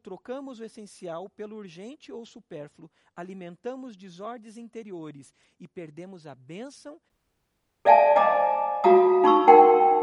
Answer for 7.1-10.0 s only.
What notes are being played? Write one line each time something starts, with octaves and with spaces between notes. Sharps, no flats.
A4 D5 E5 F5 G#5 A5
C5 D#5 G#5 A#5 D6
F4 F#4 F5 A#5 D#6
D#4 B5 C#6 E6
D#4 A#4 F#5 G5 C6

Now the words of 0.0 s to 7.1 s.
trocamos o essencial pelo urgente ou supérfluo, alimentamos desordens interiores e perdemos a bênção